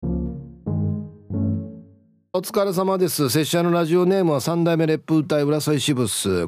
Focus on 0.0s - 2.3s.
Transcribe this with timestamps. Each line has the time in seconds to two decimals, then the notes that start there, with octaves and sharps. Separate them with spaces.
0.03 C#2 C#3 F3 A#3
0.66 G2 D#3 G#3
1.30 G2 E3 A3 C#4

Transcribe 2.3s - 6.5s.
お疲れ様です。拙者のラジオネームは三代目レップ歌い浦添支部っす。